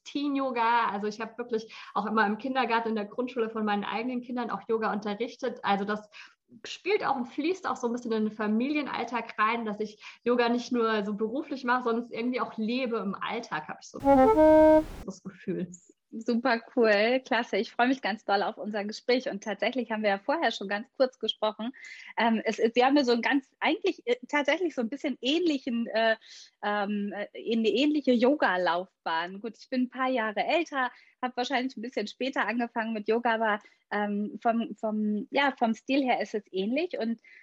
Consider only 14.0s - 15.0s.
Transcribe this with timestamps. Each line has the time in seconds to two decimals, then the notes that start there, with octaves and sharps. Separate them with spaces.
14.04 C#4
14.14 C4
14.25 A4
14.35 D#4